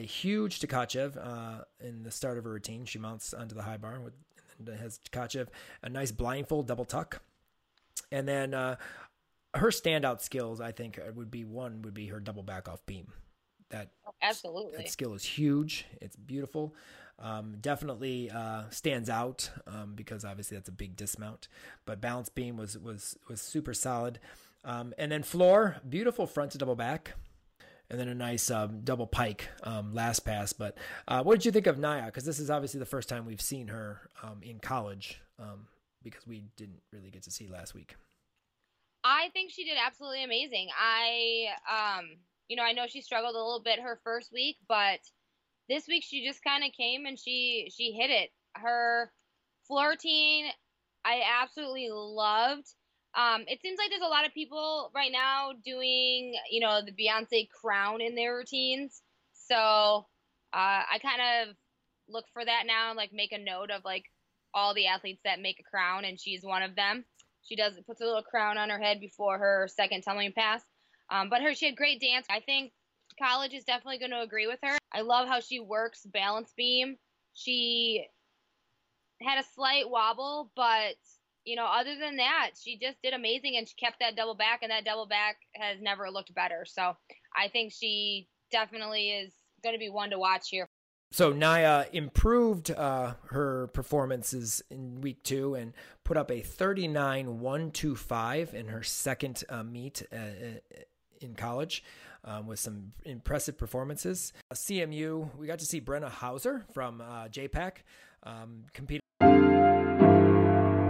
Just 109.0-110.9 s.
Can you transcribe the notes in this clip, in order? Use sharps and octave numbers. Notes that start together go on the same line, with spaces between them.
F2 D3 G3 F5
G1 G2 E3 G3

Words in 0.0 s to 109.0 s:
huge Tkachev uh, in the start of her routine. She mounts onto the high bar with has Tkachev, a nice blindfold double tuck. And then uh, her standout skills, I think, uh, would be one would be her double back off beam. That absolutely that skill is huge. It's beautiful. Um, definitely uh, stands out um, because obviously that's a big dismount. But balance beam was was was super solid. Um, and then floor, beautiful front to double back and then a nice um, double pike um, last pass. But uh, what did you think of Nyah? Because this is obviously the first time we've seen her um, in college um, because we didn't really get to see last week. I think she did absolutely amazing. I, um, you know, I know she struggled a little bit her first week, but this week she just kind of came and she she hit it. Her floor routine, I absolutely loved. Um, it seems like there's a lot of people right now doing, you know, the Beyonce crown in their routines. So uh, I kind of look for that now, and like make a note of like all the athletes that make a crown, and she's one of them. She does puts a little crown on her head before her second tumbling pass. Um, but her she had great dance. I think college is definitely going to agree with her. I love how she works balance beam. She had a slight wobble, but you know, other than that, she just did amazing and she kept that double back, and that double back has never looked better. So I think she definitely is going to be one to watch here. So Nyah improved uh, her performances in week two and put up a 39-125 in her second uh, meet uh, uh in college um, with some impressive performances. CMU, we got to see Brenna Hauser from uh, JPAC um, compete